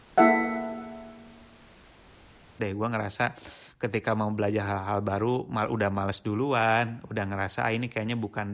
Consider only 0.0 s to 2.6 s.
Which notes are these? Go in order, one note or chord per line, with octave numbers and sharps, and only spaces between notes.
A#3 E4 G#4 A4 E5 F#5